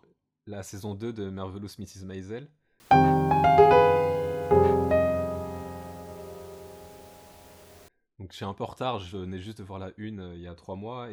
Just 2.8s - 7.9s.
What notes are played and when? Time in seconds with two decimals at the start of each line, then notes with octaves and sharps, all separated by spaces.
2.91 F2 C3 D#3 G3 G5
3.31 G#5
3.44 F5
3.58 G#4
3.71 B4
4.51 F2 C3 G3 G#4
4.91 D#5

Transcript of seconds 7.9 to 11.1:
Donc, je suis un peu en retard, je venais juste de voir la 1 euh, il y a 3 mois.